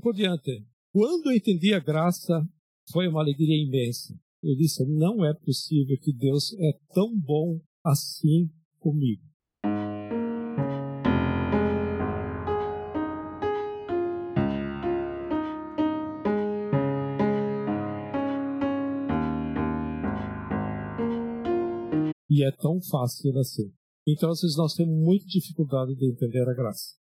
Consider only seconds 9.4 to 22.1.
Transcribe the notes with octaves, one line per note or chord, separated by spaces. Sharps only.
G#2
A#3
C#3
F1
G#3
G#1
G#4
D#4
G#4
F4
C#2
F4
D#4
D#4
G#3
C#3
G#3
G#2
C#4
C#4
D#2
D#2
G#1
G#1
A#3
F4
D#3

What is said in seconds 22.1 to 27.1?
E é tão fácil assim. Então, às vezes, nós temos muita dificuldade de entender a graça.